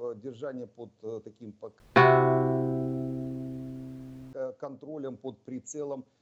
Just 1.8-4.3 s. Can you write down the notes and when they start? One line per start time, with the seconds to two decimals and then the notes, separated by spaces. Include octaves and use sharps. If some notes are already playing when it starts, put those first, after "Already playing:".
1.96 C3 E4 F#4